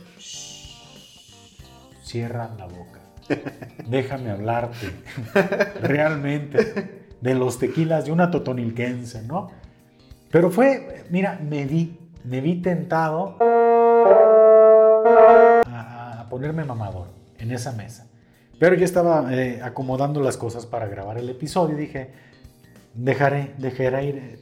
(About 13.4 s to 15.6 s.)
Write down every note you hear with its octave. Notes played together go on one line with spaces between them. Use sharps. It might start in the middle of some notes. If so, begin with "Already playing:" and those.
Already playing: A#3
G3
A3
A#3
A3
A#3